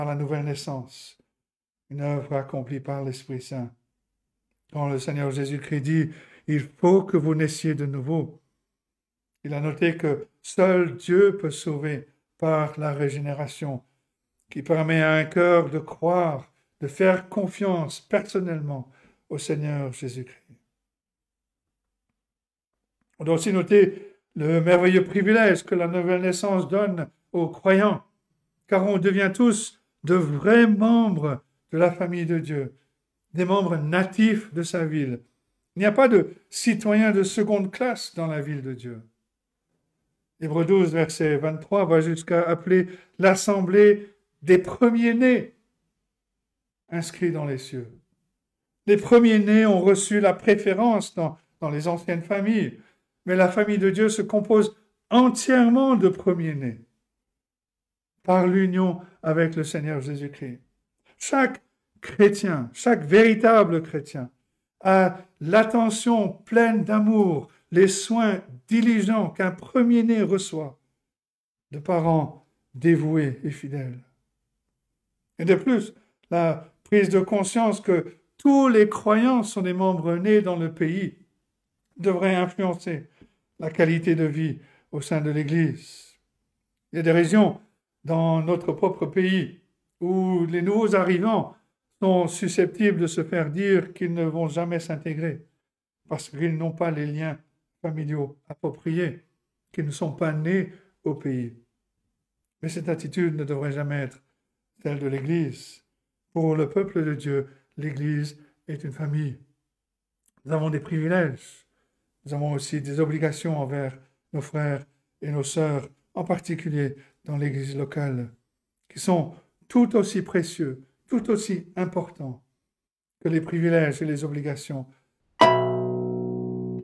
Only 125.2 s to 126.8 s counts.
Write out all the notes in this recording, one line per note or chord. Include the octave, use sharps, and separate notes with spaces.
B1 E5 B5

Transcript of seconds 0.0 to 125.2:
la nouvelle naissance, une œuvre accomplie par l'Esprit Saint. Quand le Seigneur Jésus-Christ dit, il faut que vous naissiez de nouveau, il a noté que seul Dieu peut sauver par la régénération, qui permet à un cœur de croire, de faire confiance personnellement au Seigneur Jésus-Christ. On doit aussi noter le merveilleux privilège que la nouvelle naissance donne aux croyants, car on devient tous de vrais membres de la famille de Dieu, des membres natifs de sa ville. Il n'y a pas de citoyens de seconde classe dans la ville de Dieu. Hébreu 12, verset 23 va jusqu'à appeler l'assemblée des premiers-nés inscrits dans les cieux. Les premiers-nés ont reçu la préférence dans, dans les anciennes familles, mais la famille de Dieu se compose entièrement de premiers-nés par l'union avec le Seigneur Jésus-Christ. Chaque chrétien, chaque véritable chrétien a l'attention pleine d'amour, les soins diligents qu'un premier-né reçoit de parents dévoués et fidèles. Et de plus, la prise de conscience que tous les croyants sont des membres nés dans le pays devrait influencer la qualité de vie au sein de l'Église. Il y a des régions dans notre propre pays où les nouveaux arrivants sont susceptibles de se faire dire qu'ils ne vont jamais s'intégrer parce qu'ils n'ont pas les liens familiaux appropriés, qu'ils ne sont pas nés au pays. Mais cette attitude ne devrait jamais être celle de l'Église. Pour le peuple de Dieu, l'Église est une famille. Nous avons des privilèges. Nous avons aussi des obligations envers nos frères et nos sœurs, en particulier dans l'Église locale, qui sont tout aussi précieux, tout aussi importants que les privilèges et les obligations